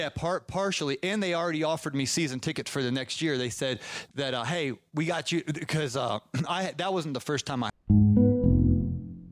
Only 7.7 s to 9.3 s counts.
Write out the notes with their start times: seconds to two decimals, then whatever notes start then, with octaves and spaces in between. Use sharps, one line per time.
7.90 G#2
8.17 B3
8.44 F1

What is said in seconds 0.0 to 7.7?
Yeah, part partially, and they already offered me season tickets for the next year. They said that, uh, hey, we got you because uh, I that wasn't the first time I